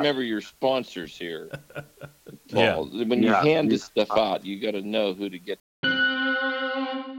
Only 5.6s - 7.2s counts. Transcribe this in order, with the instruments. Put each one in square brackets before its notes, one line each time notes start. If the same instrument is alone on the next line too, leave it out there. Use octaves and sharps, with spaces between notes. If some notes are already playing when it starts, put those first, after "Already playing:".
[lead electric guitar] C4 [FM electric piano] F#6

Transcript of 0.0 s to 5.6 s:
remember your sponsors here. Yeah. When you Yeah. hand this stuff out, you got to know who to get.